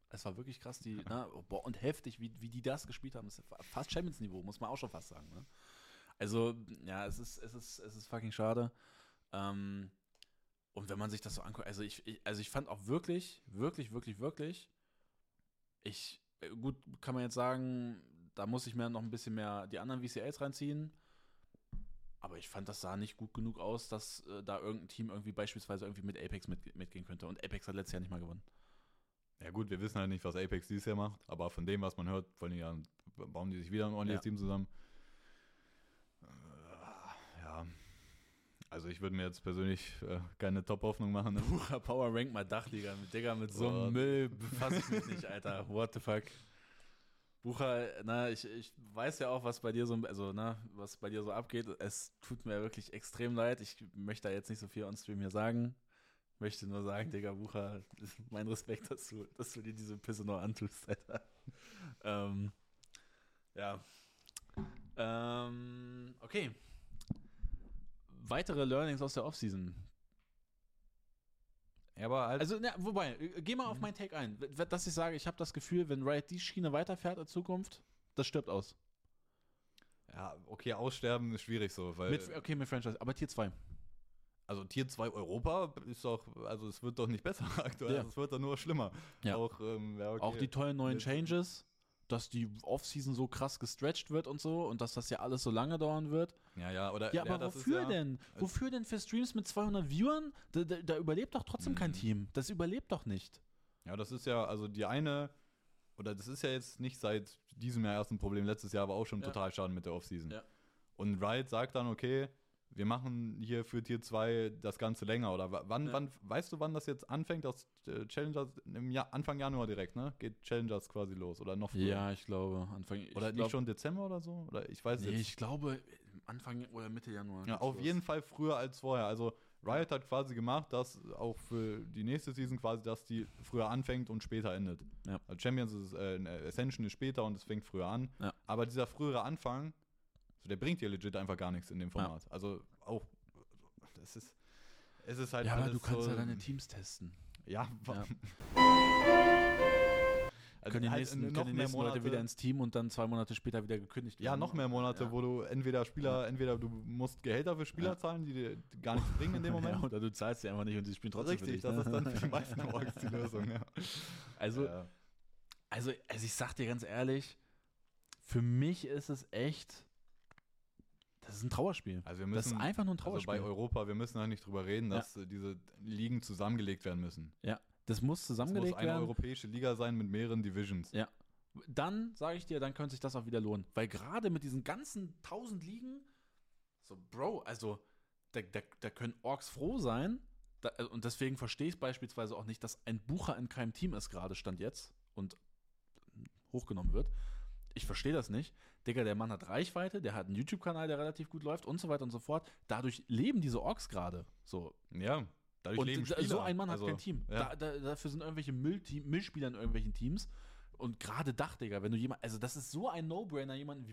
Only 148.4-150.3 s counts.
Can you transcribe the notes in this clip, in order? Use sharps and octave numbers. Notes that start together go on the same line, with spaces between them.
C4 B5
F4 D5
C5